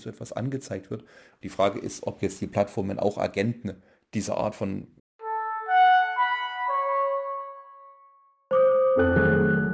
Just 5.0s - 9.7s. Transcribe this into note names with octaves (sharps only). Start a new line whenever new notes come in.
A4
F#5
B5
C#5
C5 D6 D#6
F2 A4 F#6
D#3 F#3 A3 G#4 F#6